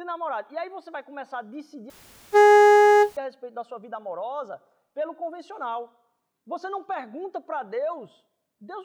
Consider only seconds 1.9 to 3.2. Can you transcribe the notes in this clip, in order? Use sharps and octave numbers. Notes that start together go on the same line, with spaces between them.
G#4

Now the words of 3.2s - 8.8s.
a respeito da sua vida amorosa pelo convencional. Você não pergunta para Deus, Deus,